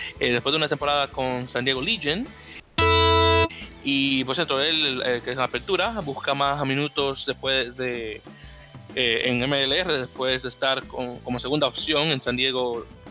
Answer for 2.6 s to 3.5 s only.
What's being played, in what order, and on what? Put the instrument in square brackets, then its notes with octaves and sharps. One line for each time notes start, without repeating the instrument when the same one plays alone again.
[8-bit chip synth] F2 A4 [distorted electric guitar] E4